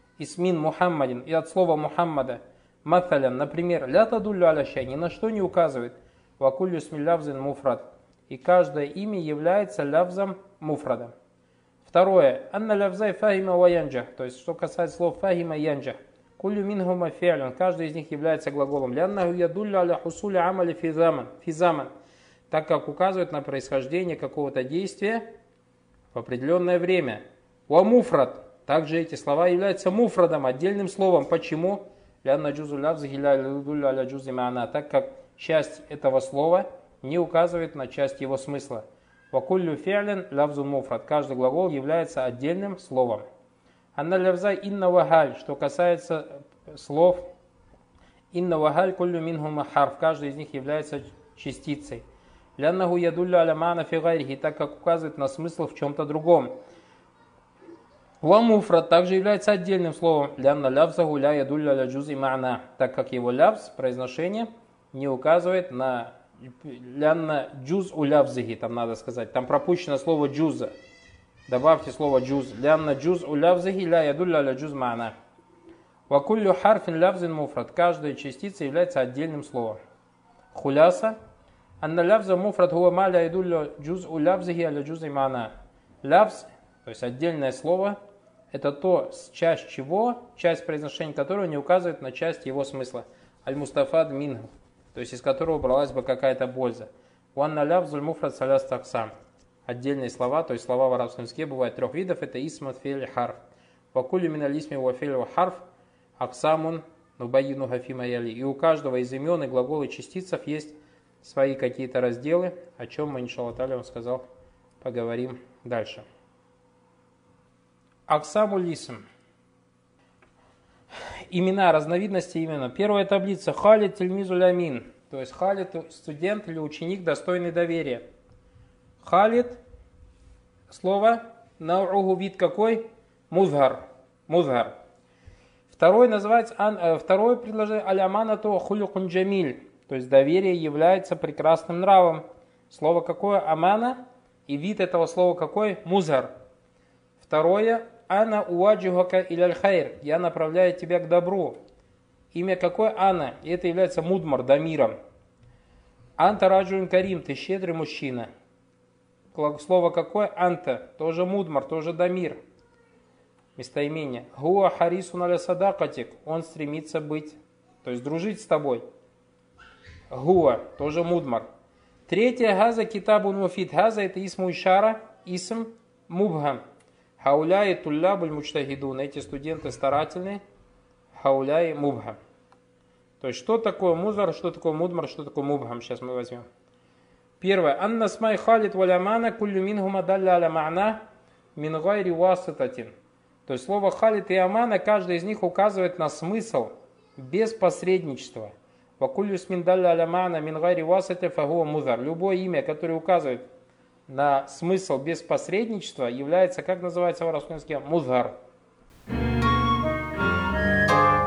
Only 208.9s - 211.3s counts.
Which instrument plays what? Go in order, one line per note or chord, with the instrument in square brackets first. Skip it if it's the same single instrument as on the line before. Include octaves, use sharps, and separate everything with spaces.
[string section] D2 B2 A#3
[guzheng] A#4 [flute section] C#6
[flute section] D#4
[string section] F2 G3 [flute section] A#5 C#6 F6
[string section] D2 G2 [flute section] D#5 G#6
[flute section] D4 F5 [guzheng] G4 G#4 C5